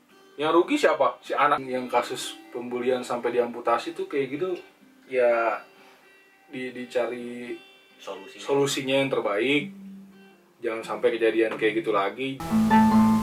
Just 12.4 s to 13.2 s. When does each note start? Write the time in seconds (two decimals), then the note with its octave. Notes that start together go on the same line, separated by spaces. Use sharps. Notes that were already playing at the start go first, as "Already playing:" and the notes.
Already playing: E3
12.50 A2
12.70 A2 A5
12.91 A2 C6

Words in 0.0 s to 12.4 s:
Yang rugi siapa? Si anak. Yang kasus pembulian sampai diamputasi tuh kayak gitu ya di dicari solusi solusinya yang terbaik jangan sampai kejadian kayak gitu lagi.